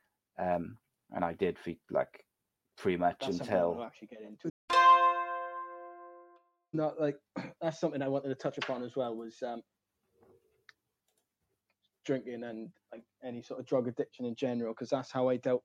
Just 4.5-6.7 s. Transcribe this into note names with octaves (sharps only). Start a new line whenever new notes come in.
F4 C5